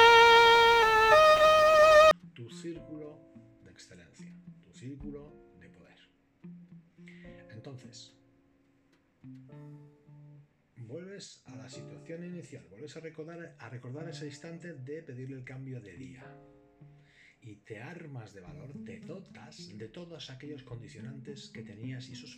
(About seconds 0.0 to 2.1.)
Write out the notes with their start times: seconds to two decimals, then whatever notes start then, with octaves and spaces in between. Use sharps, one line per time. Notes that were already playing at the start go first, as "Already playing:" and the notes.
Already playing: A#4
0.82 A4
1.11 D#5
1.40 D#5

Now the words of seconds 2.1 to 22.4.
tu círculo de excelencia, tu círculo de poder. Entonces, vuelves a la situación inicial, vuelves a recordar, a recordar ese instante de pedirle el cambio de día. Y te armas de valor, te dotas de todos aquellos condicionantes que tenías y esos